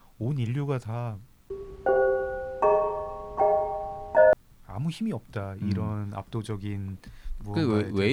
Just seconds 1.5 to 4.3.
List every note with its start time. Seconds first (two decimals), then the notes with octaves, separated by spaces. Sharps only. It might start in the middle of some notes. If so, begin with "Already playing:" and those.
Already playing: G4
1.86 G4 C5 G5
2.62 G#4 D#5 G5 A#5 C#6
3.37 G#4 D#5 G5 A#5 C#6
4.15 C5 D#5 A#5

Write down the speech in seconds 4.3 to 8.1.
아무 힘이 없다 음. 이런 압도적인 그 왜.